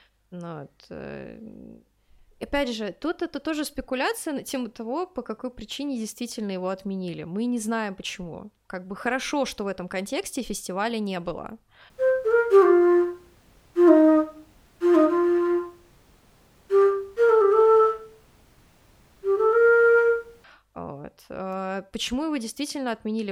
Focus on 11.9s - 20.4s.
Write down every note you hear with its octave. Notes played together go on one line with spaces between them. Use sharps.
C5
A4
A#4
G4
F4
F4
D#4
F4
D#4
F4
G4
A#4
A4
G4
A4
G4
A4
A#4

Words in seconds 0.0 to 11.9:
Вот, э, опять же, тут это тоже спекуляция на тему того, по какой причине действительно его отменили. Мы не знаем почему. Как бы хорошо, что в этом контексте фестиваля не было.